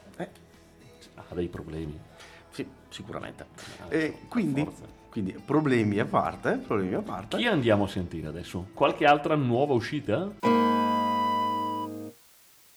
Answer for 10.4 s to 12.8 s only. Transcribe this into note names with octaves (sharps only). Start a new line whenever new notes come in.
G#2 A#3 D#4 B5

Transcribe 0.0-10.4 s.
Eh, Ha dei problemi. Sì, sicuramente. Ah, E per quindi, quindi problemi a parte, problemi a parte. Chi andiamo a sentire adesso? Qualche altra nuova uscita?